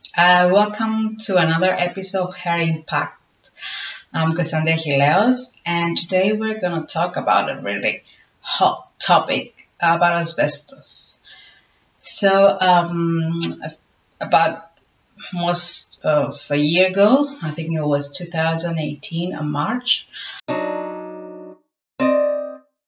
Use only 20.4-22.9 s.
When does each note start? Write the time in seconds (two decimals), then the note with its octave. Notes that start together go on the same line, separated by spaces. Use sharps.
20.48 F#3 D4 D#4
22.00 C4 D5 D#5